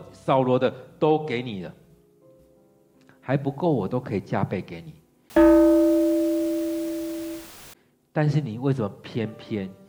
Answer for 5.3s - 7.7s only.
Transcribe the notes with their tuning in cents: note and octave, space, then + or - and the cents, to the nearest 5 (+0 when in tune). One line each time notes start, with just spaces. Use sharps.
E4 +0 D5 +40